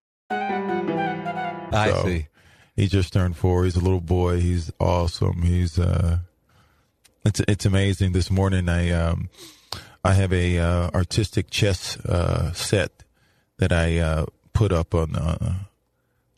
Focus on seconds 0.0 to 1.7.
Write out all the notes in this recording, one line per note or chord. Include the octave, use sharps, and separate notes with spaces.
G#3 F#5
G5
G3 F#5
F3 F#5
E3
G5
F#5
F5
F#5
F5